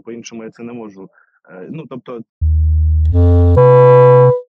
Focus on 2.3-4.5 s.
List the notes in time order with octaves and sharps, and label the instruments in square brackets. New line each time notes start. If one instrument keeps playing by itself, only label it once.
[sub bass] D#2
[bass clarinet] F2
[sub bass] C3 [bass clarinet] B4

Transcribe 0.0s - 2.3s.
по іншому я це не можу. Е, ну тобто,